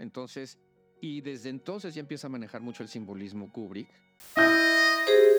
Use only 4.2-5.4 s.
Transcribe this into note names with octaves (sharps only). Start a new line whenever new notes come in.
E4 D#5 G6
G4 G#4 C5